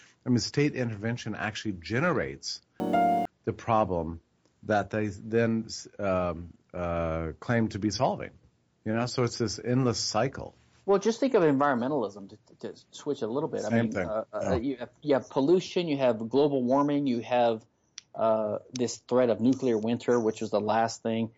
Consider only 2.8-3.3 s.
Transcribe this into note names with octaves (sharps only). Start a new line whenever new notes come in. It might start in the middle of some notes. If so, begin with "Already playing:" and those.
Already playing: A2 F#3 A#3 D4 F#5
F5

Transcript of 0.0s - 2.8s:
I mean, state intervention actually generates